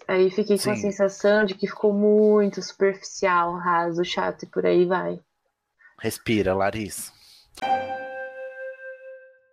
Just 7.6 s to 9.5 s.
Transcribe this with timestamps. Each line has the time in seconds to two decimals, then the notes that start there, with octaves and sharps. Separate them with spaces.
7.62 C5 G5